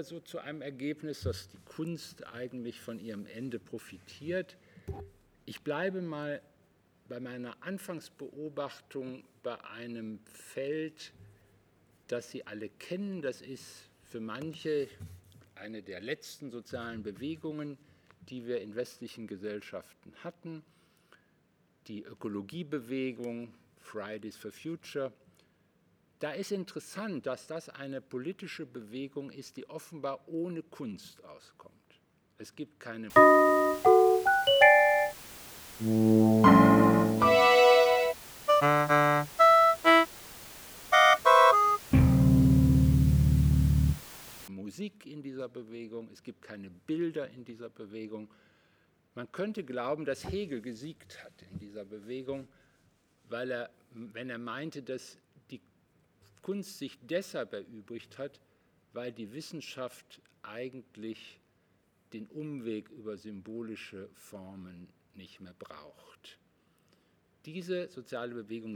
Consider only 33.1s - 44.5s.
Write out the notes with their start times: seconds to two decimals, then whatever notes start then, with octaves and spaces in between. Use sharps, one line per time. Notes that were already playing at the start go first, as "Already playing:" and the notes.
33.16 D4 F#4 D#5 B5 D#6 A#6
33.85 F#4 A4 F#5
34.26 G5 F#6
34.47 C#5 F#7
34.61 D5 G5 G#5 A6 C7 D7
35.80 A2
36.44 A#1 G3 C#4 C6
37.22 B4 E5 F#5 D6
38.49 D5
38.61 D3
38.89 D3
39.40 E5
39.85 E4
40.93 D#5 F5 F#5 D6
41.26 B4 C5 E5 C#6
41.52 G#4
41.93 D1 A#1 C3 C4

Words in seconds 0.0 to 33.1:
so zu einem Ergebnis, dass die Kunst eigentlich von ihrem Ende profitiert. Ich bleibe mal bei meiner Anfangsbeobachtung bei einem Feld, das Sie alle kennen. Das ist für manche eine der letzten sozialen Bewegungen, die wir in westlichen Gesellschaften hatten. Die Ökologiebewegung, Fridays for Future, da ist interessant, dass das eine politische Bewegung ist, die offenbar ohne Kunst auskommt. Es gibt keine